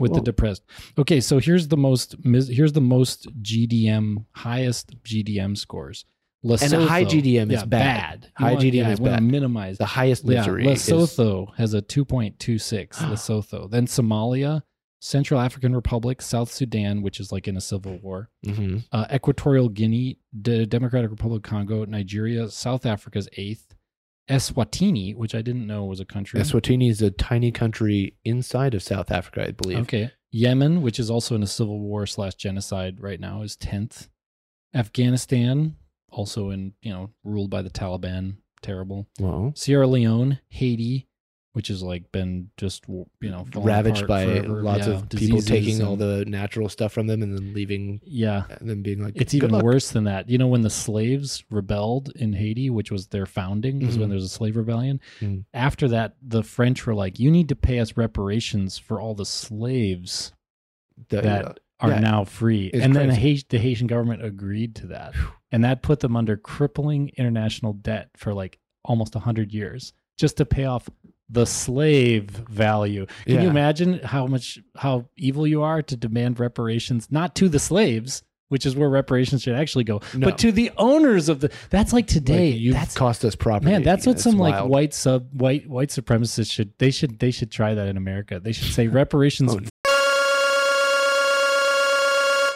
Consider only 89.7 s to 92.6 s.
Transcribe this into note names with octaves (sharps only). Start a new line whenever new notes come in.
C#5 F6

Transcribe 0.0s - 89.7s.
with well, the depressed. Okay, so here's the most here's the most GDM highest GDM scores. Lesotho, a high GDM is yeah, bad. High want- GDM yeah, is bad. Minimize. the highest yeah, misery. is- Lesotho has a 2.26. Lesotho, then Somalia, Central African Republic, South Sudan, which is like in a civil war, Mhm. uh, Equatorial Guinea, the Democratic Republic of Congo, Nigeria, South Africa's eighth, Eswatini, which I didn't know was a country. Eswatini is a tiny country inside of South Africa, I believe. Okay. Yemen, which is also in a civil war slash genocide right now, is tenth. Afghanistan, also in you know ruled by the Taliban, terrible. Well, Sierra Leone, Haiti, which has like been just you know ravaged by forever. lots Yeah, of people taking all the natural stuff from them and then leaving yeah. and then being like, It's even luck." worse than that. You know, when the slaves rebelled in Haiti, which was their founding, was Mhm. when there was a slave rebellion. Mhm. After that, the French were like, "You need to pay us reparations for all the slaves The- that are yeah. now free. It's and then the, crazy. Haiti, the Haitian government agreed to that. And that put them under crippling international debt for like almost 100 years just to pay off the slave value. Can Yeah. you imagine how much how evil you are to demand reparations not to the slaves, which is where reparations should actually go, No. but to the owners of the That's like today. Like, you've that's cost us property. Man, that's what some like white sub white white supremacists should they should they should try that in America. They should say reparations Oh, no.